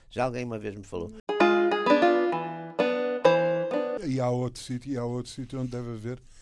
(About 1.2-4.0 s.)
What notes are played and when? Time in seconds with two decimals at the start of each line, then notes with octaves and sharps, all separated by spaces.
1.29 G#4
1.40 G#3 F4
1.71 G#4
1.86 B3 D4
2.02 F4
2.32 E3
2.79 B3 D4
3.25 E3 C5
3.71 B3 D4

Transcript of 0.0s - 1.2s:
Já alguém uma vez me falou.